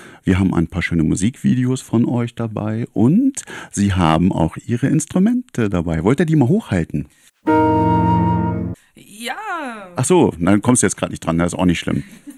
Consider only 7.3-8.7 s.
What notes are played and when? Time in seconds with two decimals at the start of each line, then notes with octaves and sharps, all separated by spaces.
7.47 F2 A2 D#4 A#4 A#5